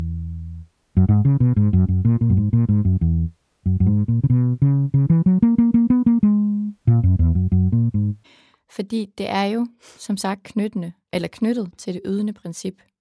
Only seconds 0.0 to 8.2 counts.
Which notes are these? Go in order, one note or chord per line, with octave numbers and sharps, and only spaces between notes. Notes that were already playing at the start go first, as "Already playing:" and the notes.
Already playing: E2
F#2
G#2
C#3
B2
G#2
F#2
F#2
A#2
A#2
F#2
G#2
A#2
G#2
F#2
E2
F#2
F#2
G#2
A#2
C#3
B2
C#3
C#3
E3
F#3
A#3
A#3
A#3
B3
A#3
G#3
A#2
F#2
E2
F#2
F#2
A#2
G#2